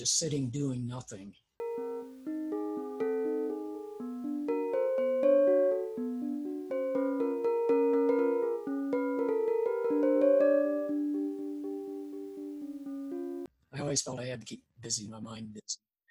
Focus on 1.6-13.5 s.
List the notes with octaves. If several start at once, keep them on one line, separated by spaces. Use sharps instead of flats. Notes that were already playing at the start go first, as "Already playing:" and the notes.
Already playing: G#4 A#4
C4
C4
D#4
G#4
C4
C4 A4
D#4
G#4
A4
B3
D4
F#4 A#4
A4 C5
B3 C5
D4 C#5
F#4
A4
B3
D4
F#4
C#4 C5
C#4 B4
F4 A#4
G#4 A#4
C#4 A#4
C#4 A#4
B4
F4 A#4
G#4
C#4
C#4 B4
F4 A#4
A4
G#4
A#4
G4 B4
A#4
D4
C5
G4
C#5
D4 D5
G4
D4
G4
D4
G4
D4
G4
D4
C#4
C#4
F4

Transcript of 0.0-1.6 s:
just sitting doing nothing.